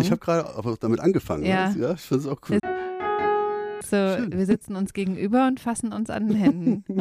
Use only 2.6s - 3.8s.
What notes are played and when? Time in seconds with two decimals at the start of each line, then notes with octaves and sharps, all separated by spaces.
2.63 F#4
3.00 G#4
3.19 G#4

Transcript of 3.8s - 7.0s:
so, wir sitzen uns gegenüber und fassen uns an den Händen.